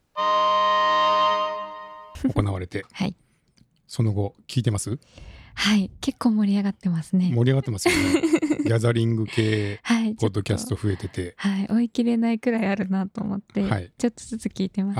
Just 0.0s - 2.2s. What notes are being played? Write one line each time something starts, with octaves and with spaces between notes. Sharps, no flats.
D#5 A#5 C6